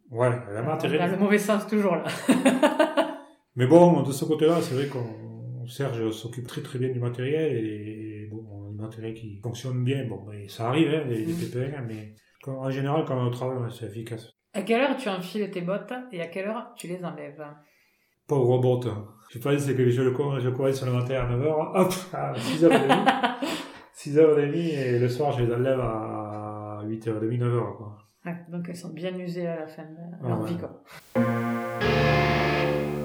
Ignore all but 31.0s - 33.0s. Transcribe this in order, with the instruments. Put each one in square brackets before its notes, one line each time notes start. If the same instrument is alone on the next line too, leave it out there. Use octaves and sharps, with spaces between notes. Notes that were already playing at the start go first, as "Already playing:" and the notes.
[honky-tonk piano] A#2 [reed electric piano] C5
[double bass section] D2 [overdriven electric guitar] F#3 F4 [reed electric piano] G#4 A4